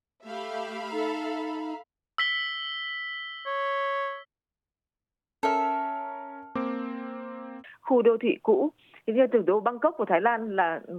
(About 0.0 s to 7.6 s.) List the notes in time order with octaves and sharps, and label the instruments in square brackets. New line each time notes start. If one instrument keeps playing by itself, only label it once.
[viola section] A3 G4 [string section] E5 F5 B5
[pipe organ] D#4 [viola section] A4
[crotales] E6 B6 G7
[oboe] C#5
[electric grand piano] C#4 A#4 F6 [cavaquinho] A4 E5
[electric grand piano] A#3 C4 D6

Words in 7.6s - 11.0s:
khu đô thị cũ. Như thủ đô Bangkok của Thái Lan là